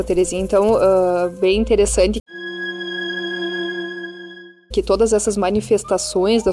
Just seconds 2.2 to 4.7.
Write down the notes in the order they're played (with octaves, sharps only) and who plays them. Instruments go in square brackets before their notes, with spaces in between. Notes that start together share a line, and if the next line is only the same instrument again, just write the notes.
[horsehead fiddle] F#3 F4 [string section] G#6